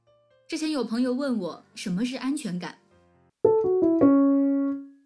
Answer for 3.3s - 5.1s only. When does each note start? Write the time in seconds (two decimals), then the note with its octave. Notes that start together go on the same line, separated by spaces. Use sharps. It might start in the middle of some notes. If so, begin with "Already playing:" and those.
3.44 A4
3.64 F#4
3.82 E4
4.01 C#4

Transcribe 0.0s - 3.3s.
之前有朋友问我什么是安全感，